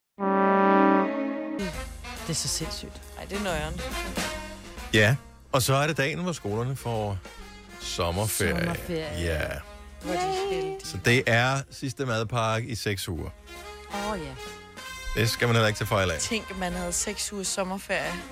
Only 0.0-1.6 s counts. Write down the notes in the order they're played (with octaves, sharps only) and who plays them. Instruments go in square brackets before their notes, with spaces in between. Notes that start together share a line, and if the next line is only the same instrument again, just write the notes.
[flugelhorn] G3 [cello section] A3 C#4 D#4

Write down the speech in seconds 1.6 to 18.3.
Det er så sindssygt. Nej, det er nøjeren. Ja. Og så er det dagen, hvor skolerne får sommerferie. Sommerferie. Ja. Hvor er de heldige. Så det er sidste madpakke i 6 uger. Åh oh, ja. Det skal man heller ikke tage fejl af. Tænk, man havde seks ugers sommerferie,